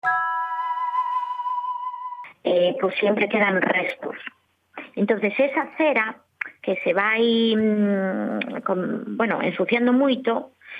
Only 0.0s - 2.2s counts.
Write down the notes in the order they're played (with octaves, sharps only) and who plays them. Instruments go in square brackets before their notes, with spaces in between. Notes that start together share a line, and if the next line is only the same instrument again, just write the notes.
[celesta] F#5 E6 G#6 [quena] B5